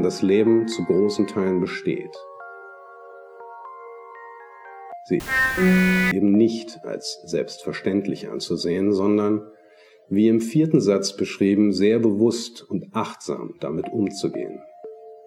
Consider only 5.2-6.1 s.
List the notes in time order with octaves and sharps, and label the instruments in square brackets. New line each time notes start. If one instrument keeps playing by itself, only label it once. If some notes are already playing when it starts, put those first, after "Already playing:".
[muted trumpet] C4
[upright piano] F#3 [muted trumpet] B3